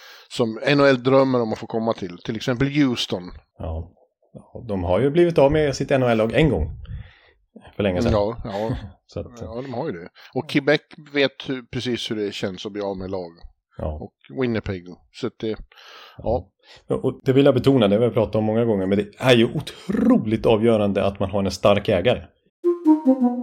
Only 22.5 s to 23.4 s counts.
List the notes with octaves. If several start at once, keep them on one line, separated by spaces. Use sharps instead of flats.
F4
D#4
C4
B3